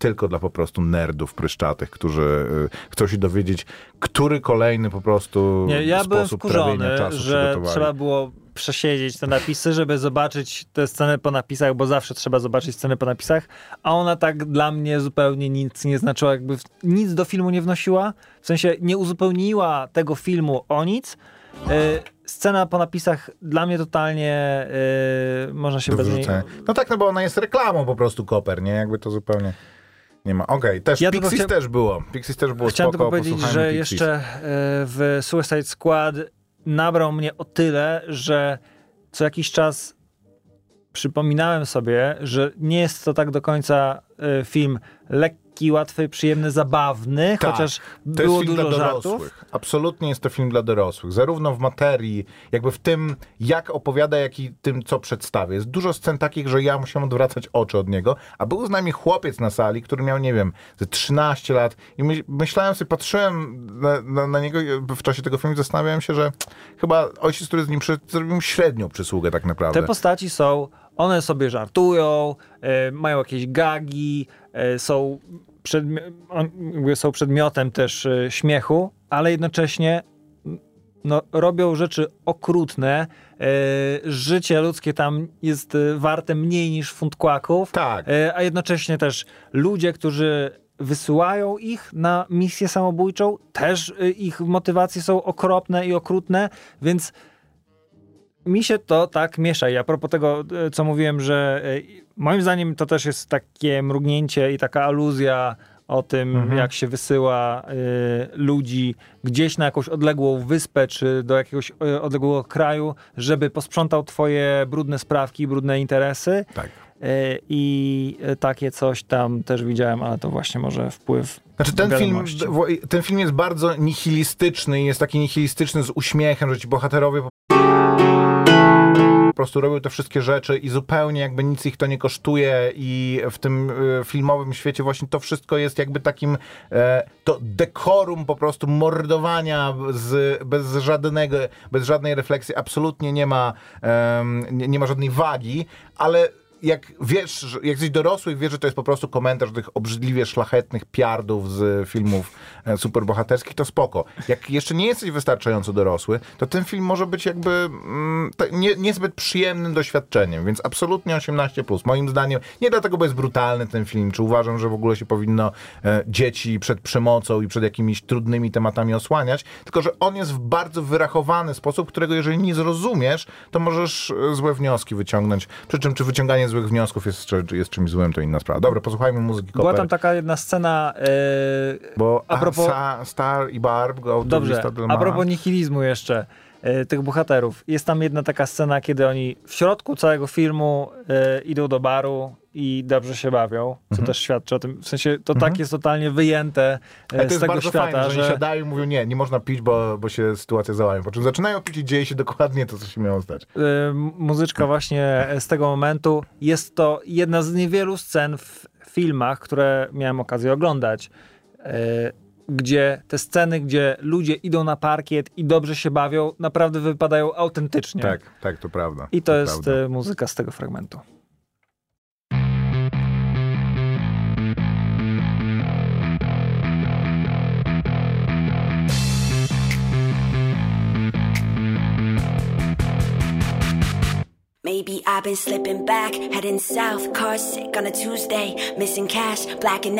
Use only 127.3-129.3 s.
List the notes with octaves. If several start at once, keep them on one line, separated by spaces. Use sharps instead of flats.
C#3 F#3 A3 G4
C#3 F#3 A3
E3 A3 B4
E3 A3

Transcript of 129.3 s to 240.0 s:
prostu robią te wszystkie rzeczy i zupełnie jakby nic ich to nie kosztuje i w tym e, filmowym świecie właśnie to wszystko jest jakby takim to dekorum po prostu mordowania z, bez żadnego, bez żadnej refleksji, absolutnie nie ma nie ma żadnej wagi, ale jak wiesz, że- jak jesteś dorosły i wiesz, że to jest po prostu komentarz tych obrzydliwie szlachetnych piardów z filmów e, superbohaterskich, to spoko. Jak jeszcze nie jesteś wystarczająco dorosły, to ten film może być jakby mm, nie, niezbyt przyjemnym doświadczeniem, więc absolutnie 18+. Moim zdaniem, nie dlatego, bo jest brutalny ten film, czy uważam, że w ogóle się powinno e, dzieci przed przemocą i przed jakimiś trudnymi tematami osłaniać, tylko, że on jest w bardzo wyrachowany sposób, którego jeżeli nie zrozumiesz, to możesz e, złe wnioski wyciągnąć. Przy czym, czy wyciąganie złych wniosków jest, jest czymś złym, to inna sprawa. Dobra, posłuchajmy muzyki Była Koper, tam taka jedna scena. e, bo a propos- Sa, Star i Barb go Dobrze, a propos nihilizmu jeszcze, tych bohaterów. Jest tam jedna taka scena, kiedy oni w środku całego filmu e, idą do baru i dobrze się bawią, co Mhm. też świadczy o tym. W sensie to tak jest totalnie wyjęte e, Ale to z tego świata, fajne, że, że oni siadają i mówią, nie, nie można pić, bo, bo się sytuacja załamie. Po czym zaczynają pić i dzieje się dokładnie to, co się miało stać. e, muzyczka właśnie z tego momentu jest to jedna z niewielu scen w filmach, które miałem okazję oglądać. e, Gdzie te sceny, gdzie ludzie idą na parkiet i dobrze się bawią, naprawdę wypadają autentycznie. Tak, tak, to prawda. I to jest prawda. e, muzyka z tego fragmentu. Maybe I've been slipping back, heading south, car sick on a Tuesday, missing cash, blacking